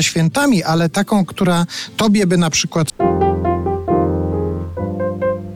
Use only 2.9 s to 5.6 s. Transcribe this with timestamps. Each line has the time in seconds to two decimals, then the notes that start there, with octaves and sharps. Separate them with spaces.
2.99 F2 D#3 G3 F4
3.21 G4
3.45 F4
3.66 G4
3.88 F2 D#3 G3 F4
4.33 G#4
4.77 G2 F3 B4
5.00 C5
5.22 C5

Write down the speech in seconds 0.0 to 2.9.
świętami, ale taką, która tobie by na przykład